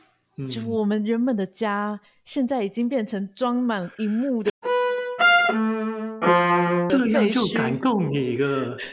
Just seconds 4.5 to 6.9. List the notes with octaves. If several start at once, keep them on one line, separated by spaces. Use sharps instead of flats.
B4
F5
A3
F3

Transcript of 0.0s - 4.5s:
嗯、就是我们原本的家，现在已经变成装满荧幕的。